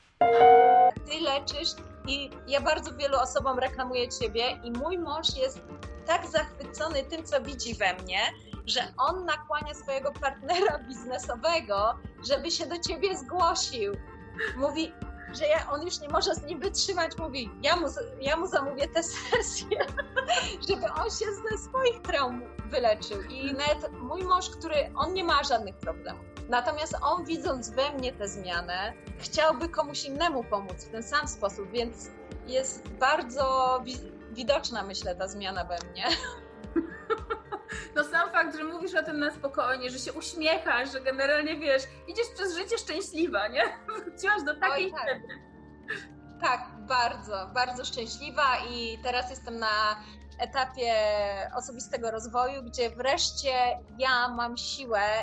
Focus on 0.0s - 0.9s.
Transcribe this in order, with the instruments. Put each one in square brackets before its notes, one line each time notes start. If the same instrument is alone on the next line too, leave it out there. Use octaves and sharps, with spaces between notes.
[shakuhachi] A#4 [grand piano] F5
[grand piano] F#5
[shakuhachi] C5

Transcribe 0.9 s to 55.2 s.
Ty leczysz i ja bardzo wielu osobom reklamuję ciebie i mój mąż jest tak zachwycony tym, co widzi we mnie, że on nakłania swojego partnera biznesowego, żeby się do ciebie zgłosił. Mówi, że ja, on już nie może z nim wytrzymać, mówi, ja mu, ja mu zamówię tę sesję, żeby on się ze swoich traum wyleczył. I nawet mój mąż, który, on nie ma żadnych problemów. Natomiast on widząc we mnie tę zmianę, chciałby komuś innemu pomóc w ten sam sposób, więc jest bardzo widoczna, myślę, ta zmiana we mnie. No sam fakt, że mówisz o tym na spokojnie, że się uśmiechasz, że generalnie wiesz, idziesz przez życie szczęśliwa, nie? Wróciłaś do takiej tak. Tak, bardzo, bardzo szczęśliwa i teraz jestem na etapie osobistego rozwoju, gdzie wreszcie ja mam siłę